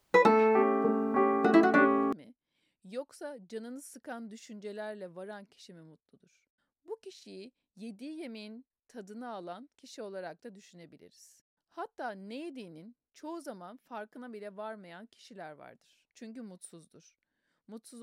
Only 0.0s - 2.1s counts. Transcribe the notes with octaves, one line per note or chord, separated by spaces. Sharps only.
B4
A3 A4
C#4 G4
A3
C#4 G4
A3 F#4
E4
F#4
C#4 D4 G4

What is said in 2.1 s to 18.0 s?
mi yoksa canını sıkan düşüncelerle varan kişi mi mutludur? Bu kişiyi yediği yemeğin tadını alan kişi olarak da düşünebiliriz. Hatta ne yediğinin çoğu zaman farkına bile varmayan kişiler vardır. Çünkü mutsuzdur. Mutsuz